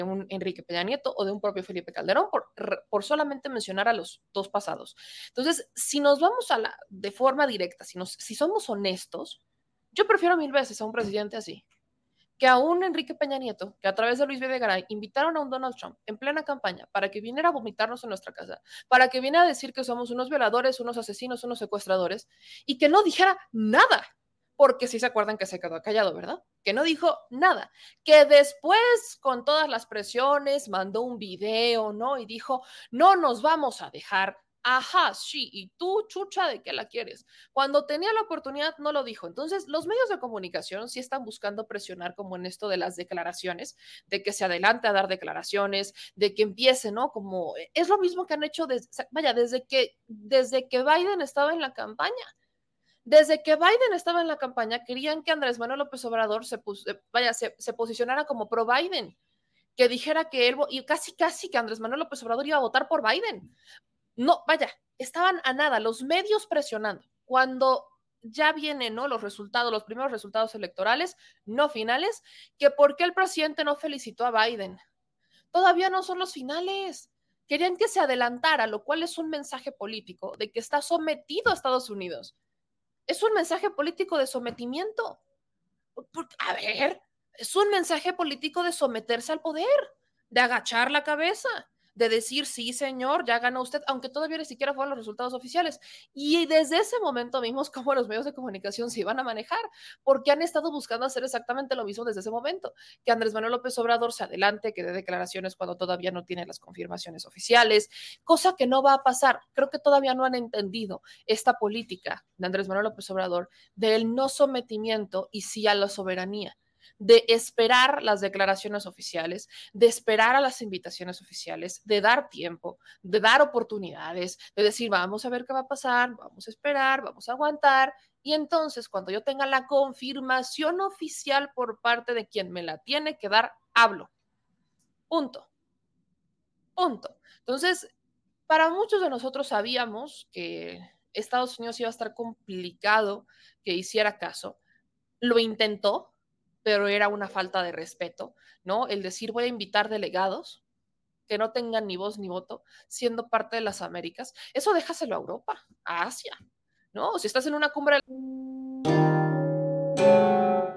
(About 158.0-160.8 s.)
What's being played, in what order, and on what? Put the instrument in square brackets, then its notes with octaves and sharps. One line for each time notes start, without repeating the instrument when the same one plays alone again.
[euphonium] C4
[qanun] D#3 G3 F4
[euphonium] C#4
[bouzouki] C3 F#3 A3 [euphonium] G#3